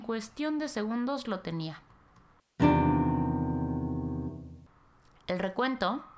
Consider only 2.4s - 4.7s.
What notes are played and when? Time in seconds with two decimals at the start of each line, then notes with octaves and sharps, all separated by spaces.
2.60 E2 C3 D#3 D4 F4 D5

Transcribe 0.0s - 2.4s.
cuestión de segundos lo tenía.